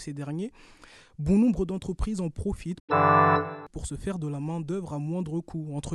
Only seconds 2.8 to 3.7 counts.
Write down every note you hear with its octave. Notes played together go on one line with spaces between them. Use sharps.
G2 D3 E3 D4 E6 A6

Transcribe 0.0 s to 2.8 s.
ces derniers, bon nombre d'entreprises en profitent